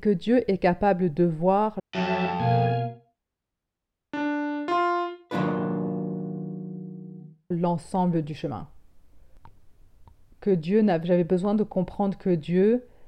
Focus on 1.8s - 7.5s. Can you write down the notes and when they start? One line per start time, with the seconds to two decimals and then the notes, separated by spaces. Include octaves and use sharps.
1.95 F2 F#3 E5 A5
2.40 B2 A#3 F5 G#5
4.13 D4
4.68 F4
5.31 D#3 F#3 A#3 D4 F4 B4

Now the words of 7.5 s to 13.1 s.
l'ensemble du chemin. Que Dieu j'avais besoin de comprendre que Dieu